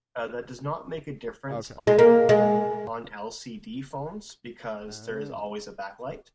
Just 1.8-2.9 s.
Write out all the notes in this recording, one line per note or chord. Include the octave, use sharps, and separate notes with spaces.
G#3
A#3
G#3